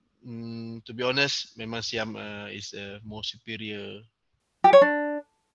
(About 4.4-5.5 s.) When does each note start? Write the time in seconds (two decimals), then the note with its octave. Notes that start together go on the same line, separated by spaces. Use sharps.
4.64 G4
4.73 C#5
4.82 D4